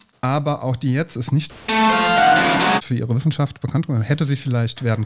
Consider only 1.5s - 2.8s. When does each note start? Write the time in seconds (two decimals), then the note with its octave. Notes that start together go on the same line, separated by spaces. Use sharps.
1.69 A3
1.90 C5 F5
2.16 D#3 F#5
2.36 C#3 F3
2.60 F#3 G#3